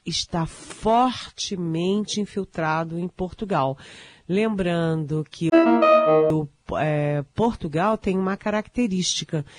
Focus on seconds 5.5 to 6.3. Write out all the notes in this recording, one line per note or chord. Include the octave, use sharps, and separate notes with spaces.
E4
A#3
D#5
D#3